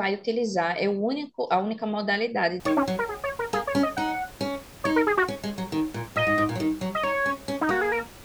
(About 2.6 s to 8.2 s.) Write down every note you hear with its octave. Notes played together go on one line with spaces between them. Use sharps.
D#3 C#5
C#4
F#3
A#4
G#4
C#5
A#4
A#3 G#4
C#5
C#4
D#5
D#4 F#5
C#4
D#4 C#5
A#4
G#4
F#4
C#4
G#3
F#3
D#3
A#2
A#2 D#5
G#2
G#2
A#2
F#3
D#3
F#3
D#5
D#4 C#5
C#4
C#4
D#4
A#3 F#4
G#4
A#4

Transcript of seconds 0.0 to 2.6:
vai utilizar, é o único, a única modalidade